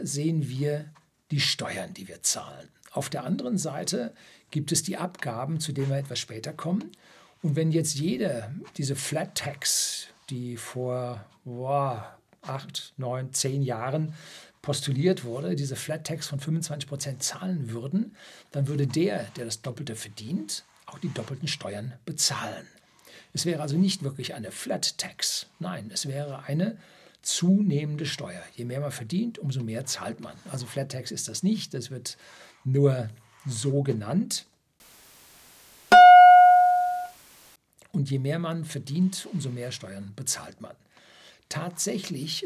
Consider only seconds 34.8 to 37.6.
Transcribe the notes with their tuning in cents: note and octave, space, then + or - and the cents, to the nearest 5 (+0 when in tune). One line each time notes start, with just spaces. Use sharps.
F#5 -45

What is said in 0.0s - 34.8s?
sehen wir die Steuern, die wir zahlen. Auf der anderen Seite gibt es die Abgaben, zu denen wir etwas später kommen. Und wenn jetzt jeder diese Flat Tax, die vor boah, acht, neun, zehn Jahren postuliert wurde, diese Flat Tax von 25 Prozent zahlen würden, dann würde der, der das Doppelte verdient, auch die doppelten Steuern bezahlen. Es wäre also nicht wirklich eine Flat Tax, nein, es wäre eine zunehmende Steuer. Je mehr man verdient, umso mehr zahlt man. Also Flat Tax ist das nicht, das wird nur so genannt.